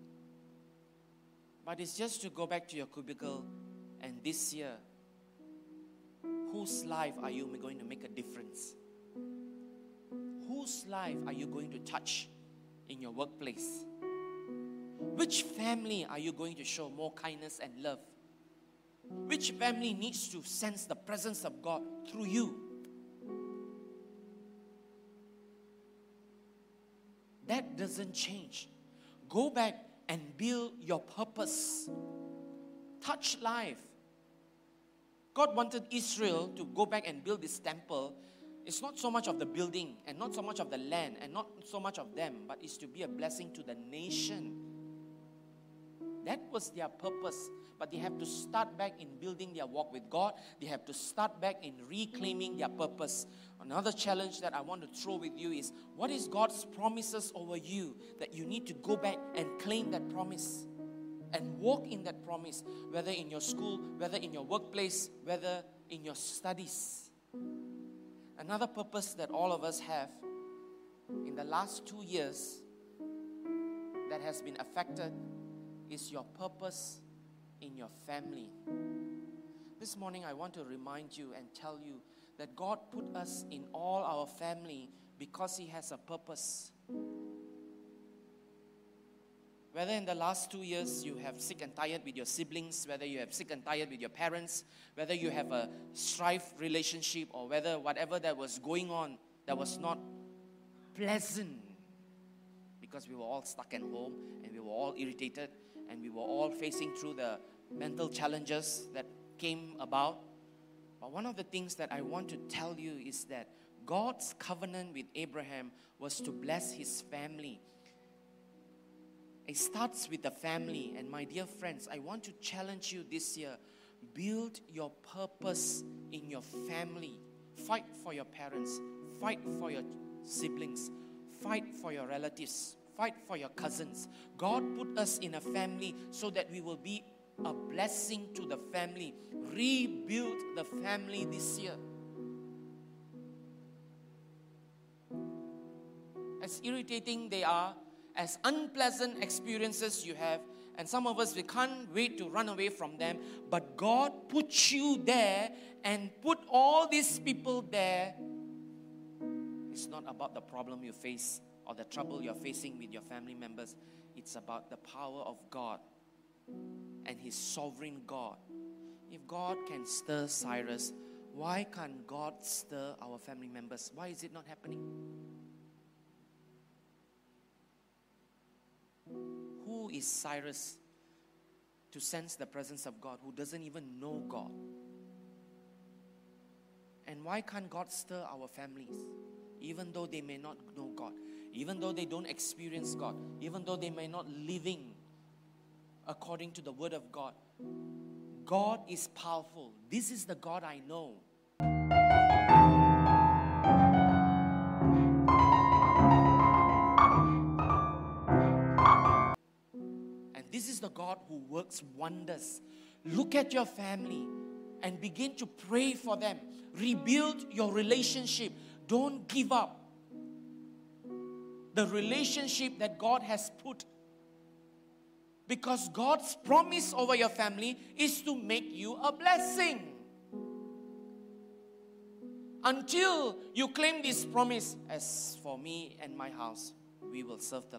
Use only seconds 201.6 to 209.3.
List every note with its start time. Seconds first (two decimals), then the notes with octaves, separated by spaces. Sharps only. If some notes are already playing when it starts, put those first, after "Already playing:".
Already playing: D#2 D#3 F5
201.91 F5
202.10 F#5
202.30 G#5
202.48 E2 C3 D#3 A5
203.06 G#5
203.64 F#2 C#3 E3 G5
203.79 G5
203.93 F#5
204.09 F#5
204.81 D#2 C#3 F3
205.28 C6
205.39 B5
205.52 A#5
205.72 B5
205.82 C6
205.96 C#2 C#3 F3 B5
206.11 A#5
206.25 B5
206.39 C6
206.54 C6
206.69 B5
206.98 C#6
207.12 D#2 D#3 D6
207.59 D#6
207.70 D6
208.27 C2 C3 E3
208.78 C6
208.86 C#6
209.05 D6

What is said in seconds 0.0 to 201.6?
but it's just to go back to your cubicle and this year, whose life are you going to make a difference? Whose life are you going to touch in your workplace? Which family are you going to show more kindness and love? Which family needs to sense the presence of God through you? That doesn't change. Go back and build your purpose. Touch life. God wanted Israel to go back and build this temple. It's not so much of the building and not so much of the land and not so much of them, but it's to be a blessing to the nation. That was their purpose. But they have to start back in building their walk with God. They have to start back in reclaiming their purpose. Another challenge that I want to throw with you is what is God's promises over you that you need to go back and claim that promise and walk in that promise, whether in your school, whether in your workplace, whether in your studies. Another purpose that all of us have in the last two years that has been affected is your purpose in your family. This morning, I want to remind you and tell you that God put us in all our family because He has a purpose. Whether in the last two years you have sick and tired with your siblings, whether you have sick and tired with your parents, whether you have a strife relationship, or whether whatever that was going on that was not pleasant because we were all stuck at home and we were all irritated and we were all facing through the mental challenges that came about. But one of the things that I want to tell you is that God's covenant with Abraham was to bless his family it starts with the family. And my dear friends, I want to challenge you this year build your purpose in your family. Fight for your parents, fight for your siblings, fight for your relatives, fight for your cousins. God put us in a family so that we will be a blessing to the family. Rebuild the family this year. As irritating they are, as unpleasant experiences you have, and some of us, we can't wait to run away from them, but God put you there and put all these people there. It's not about the problem you face or the trouble you're facing with your family members, it's about the power of God and His sovereign God. If God can stir Cyrus, why can't God stir our family members? Why is it not happening? Who is Cyrus to sense the presence of God who doesn't even know God? And why can't God stir our families? Even though they may not know God, even though they don't experience God, even though they may not living according to the word of God. God is powerful. This is the God I know.